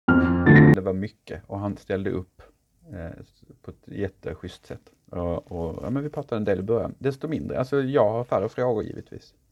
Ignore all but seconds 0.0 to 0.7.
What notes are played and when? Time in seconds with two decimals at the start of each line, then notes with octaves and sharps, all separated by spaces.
0.08 F2 F6
0.46 D3 F3 A3 C4 A6
0.56 A#6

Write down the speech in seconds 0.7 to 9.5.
det var mycket och han ställde upp Eh, på ett jätteschysst sätt. Och, och, ja, men vi pratade en del i början. Desto mindre, alltså jag har färre frågor givetvis